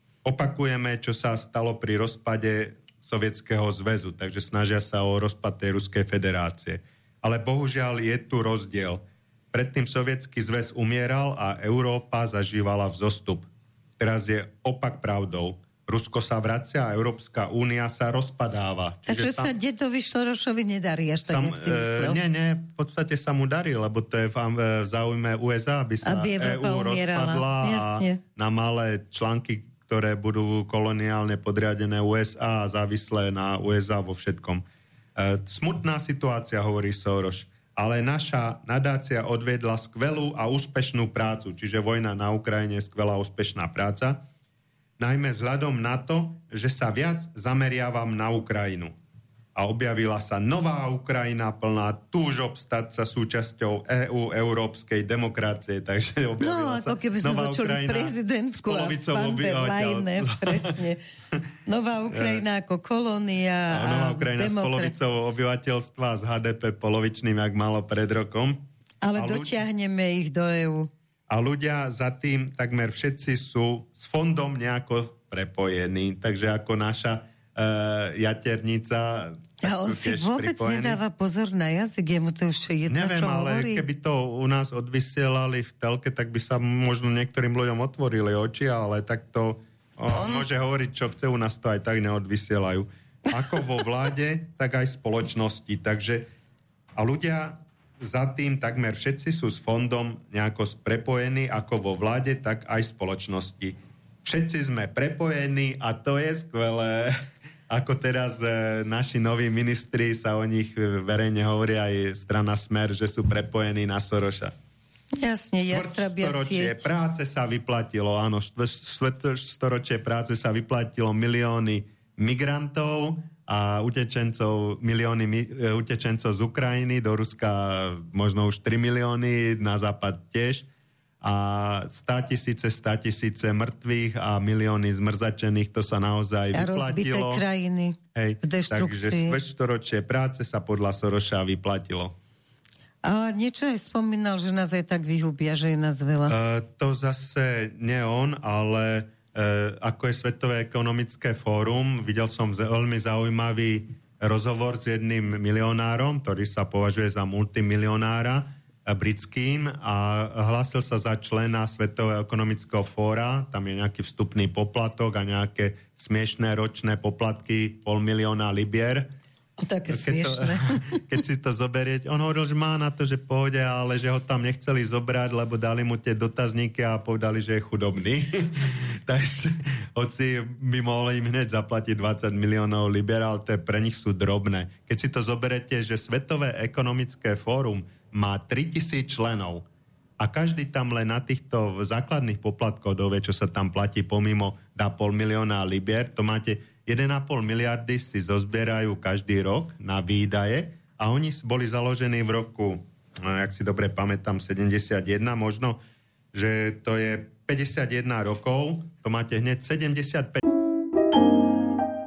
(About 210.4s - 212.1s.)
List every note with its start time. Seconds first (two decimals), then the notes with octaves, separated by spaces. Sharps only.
210.43 C#4 E4
210.93 E4 G4 D#5
211.12 G2 A#3 C4 D#4 G#5 G7
211.79 D#5 G5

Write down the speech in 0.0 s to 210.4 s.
Opakujeme, čo sa stalo pri rozpade Sovietskeho zväzu, takže snažia sa o rozpad tej Ruskej federácie. Ale bohužiaľ je tu rozdiel Predtým sovietský zväz umieral a Európa zažívala vzostup. Teraz je opak pravdou. Rusko sa vracia a Európska únia sa rozpadáva. Čiže Takže sam, sa detovi Šorošovi nedarí až tak, sam, si e, Nie, nie, v podstate sa mu darí, lebo to je v, v záujme USA, aby sa aby EU rozpadla Jasne. a na malé články, ktoré budú koloniálne podriadené USA a závislé na USA vo všetkom. E, smutná situácia, hovorí Soros ale naša nadácia odvedla skvelú a úspešnú prácu, čiže vojna na Ukrajine je skvelá úspešná práca, najmä vzhľadom na to, že sa viac zameriavam na Ukrajinu. A objavila sa nová Ukrajina plná túžob stať sa súčasťou EÚ, európskej demokracie. Takže objavila no, ako keby sme nová Ukrajina prezidentku a Leyen, presne. Nová Ukrajina ako kolónia. A nová Ukrajina demokrat... s polovicou obyvateľstva s HDP polovičným, jak malo pred rokom. Ale a dotiahneme ľudia... ich do EÚ. A ľudia za tým takmer všetci sú s fondom nejako prepojení. Takže ako naša jaternica a on si vôbec pripojení. nedáva pozor na jazyk, jemu to už jedno, Neviem, čo ale hovorí. keby to u nás odvysielali v telke, tak by sa možno niektorým ľuďom otvorili oči, ale tak to on... môže hovoriť, čo chce, u nás to aj tak neodvysielajú. Ako vo vláde, tak aj spoločnosti. Takže a ľudia za tým takmer všetci sú s fondom nejako prepojení, ako vo vláde, tak aj spoločnosti. Všetci sme prepojení a to je skvelé ako teraz e, naši noví ministri sa o nich e, verejne hovorí aj strana Smer, že sú prepojení na Soroša. Jasne, jastrabia sieť. práce sa vyplatilo, áno, storočie práce sa vyplatilo milióny migrantov a utečencov, milióny e, utečencov z Ukrajiny, do Ruska možno už 3 milióny, na západ tiež a 100 tisíce, 100 tisíce mŕtvych a milióny zmrzačených, to sa naozaj a vyplatilo. A krajiny Hej, v Takže svečtoročie práce sa podľa Soroša vyplatilo. A niečo aj spomínal, že nás aj tak vyhubia, že je nás veľa. Uh, to zase nie on, ale uh, ako je Svetové ekonomické fórum, videl som veľmi zaujímavý rozhovor s jedným milionárom, ktorý sa považuje za multimilionára, britským a hlásil sa za člena Svetového ekonomického fóra, tam je nejaký vstupný poplatok a nejaké smiešné ročné poplatky pol milióna libier. Také keď smiešné. To, keď si to zoberiete, on hovoril, že má na to, že pôjde, ale že ho tam nechceli zobrať, lebo dali mu tie dotazníky a povedali, že je chudobný. Takže hoci by mohli im hneď zaplatiť 20 miliónov libier, ale to je, pre nich sú drobné. Keď si to zoberete, že Svetové ekonomické fórum má 3000 členov a každý tam len na týchto základných poplatkoch dovie, čo sa tam platí pomimo dá pol milióna libier, to máte 1,5 miliardy si zozbierajú každý rok na výdaje a oni boli založení v roku, no, jak si dobre pamätám, 71 možno, že to je 51 rokov, to máte hneď 75